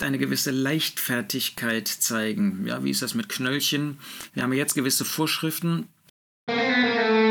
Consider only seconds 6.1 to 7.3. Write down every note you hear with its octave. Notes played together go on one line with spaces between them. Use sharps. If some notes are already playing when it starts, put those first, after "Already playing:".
A#3
C4
B3
A#3
A3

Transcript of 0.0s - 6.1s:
eine gewisse Leichtfertigkeit zeigen. Ja, wie ist das mit Knöllchen? Wir haben jetzt gewisse Vorschriften.